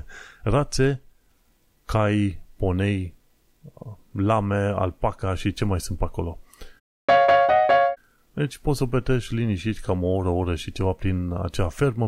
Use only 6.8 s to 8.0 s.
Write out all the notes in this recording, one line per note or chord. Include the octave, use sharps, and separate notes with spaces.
C#5 F5
C#5 F5
D#5 F#5
C#5 F5